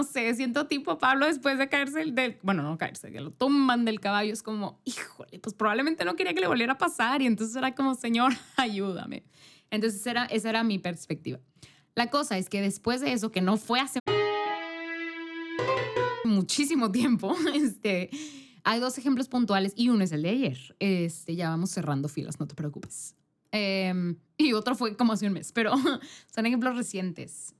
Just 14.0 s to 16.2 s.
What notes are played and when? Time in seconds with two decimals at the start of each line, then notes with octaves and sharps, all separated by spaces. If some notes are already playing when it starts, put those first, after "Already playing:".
14.07 D#4 G#4
14.46 E4
15.59 G4 B4
15.68 C5
15.77 A4 B4
15.96 A#4 B4